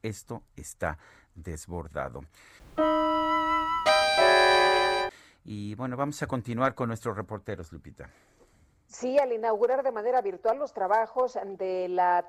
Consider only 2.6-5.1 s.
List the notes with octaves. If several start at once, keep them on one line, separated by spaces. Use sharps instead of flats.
D#4 B5 E6
D#5 G5
F#4 G#4 C#5 D5 E5 B5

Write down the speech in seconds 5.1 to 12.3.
Y bueno, vamos a continuar con nuestros reporteros, Lupita. Sí, al inaugurar de manera virtual los trabajos de la